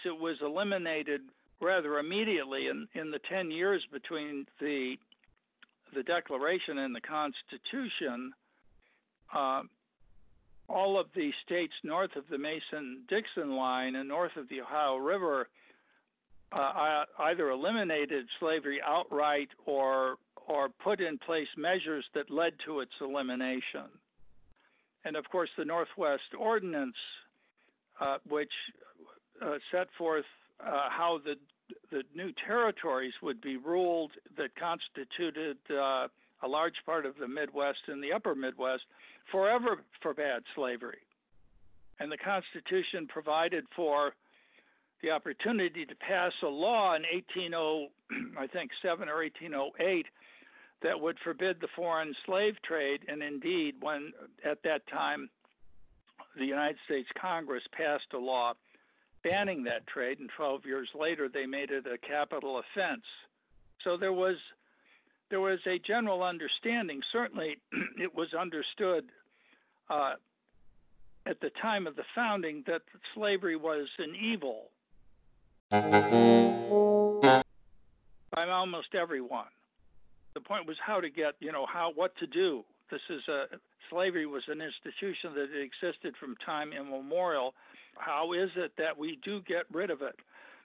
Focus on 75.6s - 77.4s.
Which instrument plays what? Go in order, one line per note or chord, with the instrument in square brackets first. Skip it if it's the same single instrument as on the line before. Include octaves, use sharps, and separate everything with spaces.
[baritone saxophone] G#2
[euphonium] D#3
[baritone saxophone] G#2
[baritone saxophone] A#2 [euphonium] G3
[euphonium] G#3
[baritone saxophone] C#3
C3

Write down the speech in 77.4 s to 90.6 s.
by almost everyone. The point was how to get, you know, how what to do. This is a slavery was an institution that existed from time immemorial. How is it that we do get rid of it?